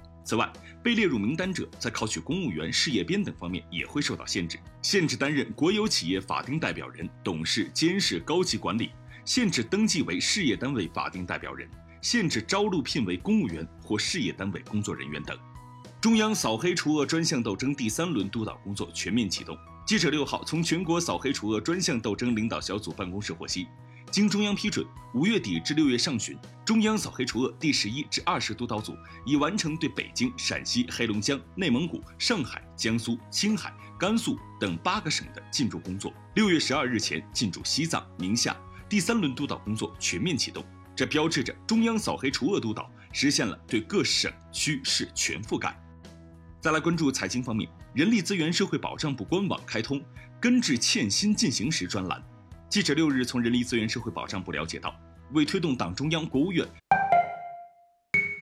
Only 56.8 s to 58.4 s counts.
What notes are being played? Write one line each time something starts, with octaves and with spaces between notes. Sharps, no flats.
G5
F5
C#7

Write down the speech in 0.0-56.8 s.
此外，被列入名单者在考取公务员事业编等方面也会受到限制，限制担任国有企业法定代表人、董事、监事、高级管理，限制登记为事业单位法定代表人，限制招录聘为公务员或事业单位工作人员等。中央扫黑除恶专项斗争第三轮督导工作全面启动。记者六号从全国扫黑除恶专项斗争领导小组办公室获悉，经中央批准，五月底至六月上旬，中央扫黑除恶第十一至二十督导组已完成对北京、陕西、黑龙江、内蒙古、上海、江苏、青海、甘肃等八个省的进驻工作。六月十二日前进驻西藏、宁夏，第三轮督导工作全面启动。这标志着中央扫黑除恶督导实现了对各省区市全覆盖。再来关注财经方面，人力资源社会保障部官网开通根治欠薪进行时专栏。记者六日从人力资源社会保障部了解到，为推动党中央、国务院